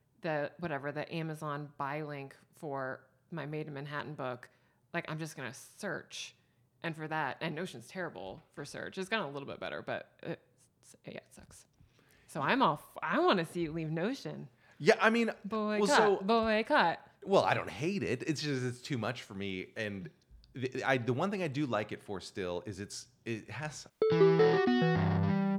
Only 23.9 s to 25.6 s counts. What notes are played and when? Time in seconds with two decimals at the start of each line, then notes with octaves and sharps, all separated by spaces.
24.02 A4
24.12 E3
24.21 G4
24.39 F#4 A4
24.54 G4
24.67 B3 F#4
24.82 E3
24.95 G2
25.23 G3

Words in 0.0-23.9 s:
the whatever the amazon buy link for my made in manhattan book like i'm just gonna search and for that and notion's terrible for search it's gotten a little bit better but it's, yeah it sucks so i'm all f- i want to see you leave notion Yeah, I mean, boycott well, so boycott Well, I don't hate it. It's just it's too much for me. And the, I, the one thing I do like it for still is it's it has